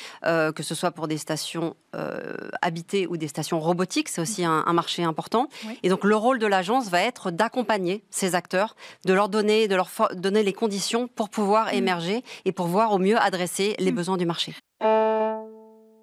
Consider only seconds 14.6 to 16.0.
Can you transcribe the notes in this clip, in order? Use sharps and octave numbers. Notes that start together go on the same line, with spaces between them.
A3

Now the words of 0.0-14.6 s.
mmh. que ce soit pour des stations habitées ou des stations robotiques, c'est aussi un, un, marché important. Oui. Et donc le rôle de l'agence va être d'accompagner ces acteurs de leur donner, de leur donner les conditions pour pouvoir mmh. émerger et pour voir au mieux adresser les mmh. besoins du marché.